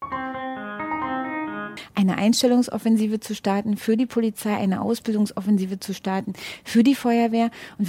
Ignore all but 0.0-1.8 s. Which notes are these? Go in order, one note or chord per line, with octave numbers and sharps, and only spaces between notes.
C#6
C4 C6
C4
G#3
D#4
A#5
C4 C6
D#4
G#3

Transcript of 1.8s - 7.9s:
eine Einstellungsoffensive zu starten für die Polizei, eine Ausbildungsoffensive zu starten für die Feuerwehr und